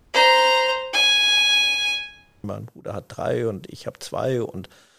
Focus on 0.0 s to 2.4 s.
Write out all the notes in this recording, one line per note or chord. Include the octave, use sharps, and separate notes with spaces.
C5 A#5
G#5